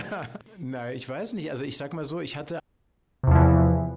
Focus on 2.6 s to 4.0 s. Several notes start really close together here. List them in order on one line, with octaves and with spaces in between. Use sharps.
C3 E2 F3 E3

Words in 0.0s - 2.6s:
Na, ich weiß nicht, also ich sag mal so, ich hatte